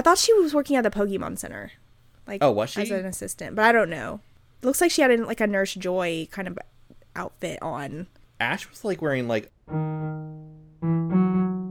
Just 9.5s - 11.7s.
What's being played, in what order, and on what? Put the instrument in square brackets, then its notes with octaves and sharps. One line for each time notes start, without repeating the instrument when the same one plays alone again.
[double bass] D#3
E3
F#3